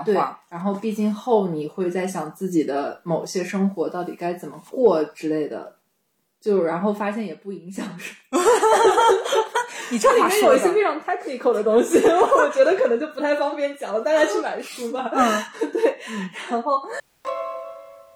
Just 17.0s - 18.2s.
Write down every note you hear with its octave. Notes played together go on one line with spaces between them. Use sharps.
C5 C#5 E5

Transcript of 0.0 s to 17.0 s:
对，然后闭经后你会在想自己的某些生活到底该怎么过之类的，就然后发现也不影响什么。你这里面有一些非常 technical 的东西， 我觉得可能就不太方便讲了，大家去买书吧。嗯， 对。然后，